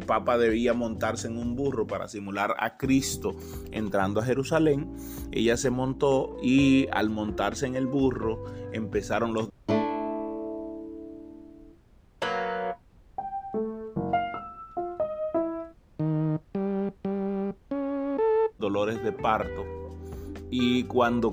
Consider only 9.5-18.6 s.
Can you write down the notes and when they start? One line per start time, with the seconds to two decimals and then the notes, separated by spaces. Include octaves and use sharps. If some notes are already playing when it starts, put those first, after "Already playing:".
9.69 A3 D4 E4
12.22 F#3 A#3 B3
13.18 G5
13.54 A3
13.96 F#1
14.13 F5
14.34 E6
14.77 F4
15.00 D#5
15.34 E4
15.99 D#3
16.55 G3
17.05 G3
17.71 C#4
18.18 A4